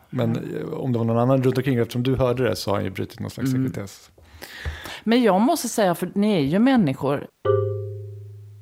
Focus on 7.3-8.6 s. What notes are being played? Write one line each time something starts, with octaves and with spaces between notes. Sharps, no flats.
G#2 G4 G#4 C5 D6